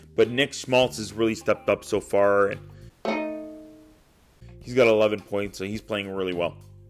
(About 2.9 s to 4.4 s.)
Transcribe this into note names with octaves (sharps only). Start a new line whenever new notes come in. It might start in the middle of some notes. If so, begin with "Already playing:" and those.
A3 D#4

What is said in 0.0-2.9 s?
But Nick Schmaltz has really stepped up so far and